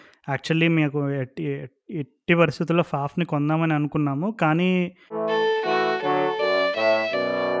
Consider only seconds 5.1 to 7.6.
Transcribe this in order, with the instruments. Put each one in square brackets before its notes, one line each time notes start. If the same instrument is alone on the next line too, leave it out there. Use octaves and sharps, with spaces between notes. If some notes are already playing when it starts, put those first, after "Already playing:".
Already playing: [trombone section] E3 A3
[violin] A4
[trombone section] E3 A3 [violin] F#4
[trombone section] D3 F#3 [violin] A4
[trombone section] F#2 [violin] D5
[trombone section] A2 [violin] E5
[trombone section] F#2 B2 [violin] D5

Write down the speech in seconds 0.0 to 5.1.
యాక్చువల్లీ మీకు ఎట్టి ఎట్టి పరిస్థితుల్లో ఫాఫ్‌ని కొందామని అనుకున్నాము. కానీ